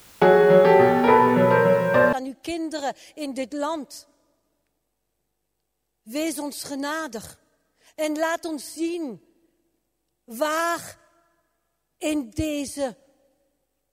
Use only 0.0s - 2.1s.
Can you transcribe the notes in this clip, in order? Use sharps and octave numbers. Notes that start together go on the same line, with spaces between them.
F#3 F#4 G#4
F#3
G4 A4
B2
A#4
B2 A4 B4
F#3
A#4 C5
F#3
B2 C5 D5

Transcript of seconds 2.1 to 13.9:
aan uw kinderen in dit land. Wees ons genadig. En laat ons zien waar in deze